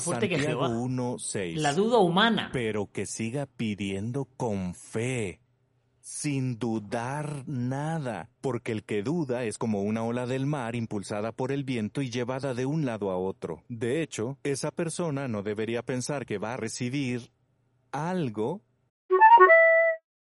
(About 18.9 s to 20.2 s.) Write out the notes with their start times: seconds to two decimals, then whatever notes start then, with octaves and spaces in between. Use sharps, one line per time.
19.10 F#4
19.20 A5
19.29 A#5
19.38 F#4
19.48 E5